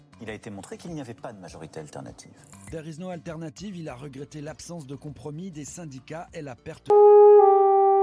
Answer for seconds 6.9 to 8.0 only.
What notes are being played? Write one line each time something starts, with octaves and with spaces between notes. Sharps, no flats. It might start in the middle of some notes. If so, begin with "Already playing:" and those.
Already playing: G#4
G4